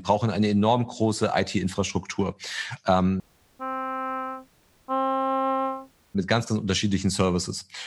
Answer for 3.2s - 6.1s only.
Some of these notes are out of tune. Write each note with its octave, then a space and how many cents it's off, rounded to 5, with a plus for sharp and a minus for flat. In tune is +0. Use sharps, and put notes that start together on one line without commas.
C4 +0
C4 +30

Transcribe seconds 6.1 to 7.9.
mit ganz, ganz unterschiedlichen Services.